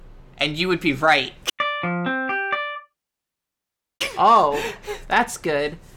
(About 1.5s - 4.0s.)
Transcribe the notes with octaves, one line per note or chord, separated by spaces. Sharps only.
D5
F3
C4
G4
D5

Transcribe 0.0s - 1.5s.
And you would be right.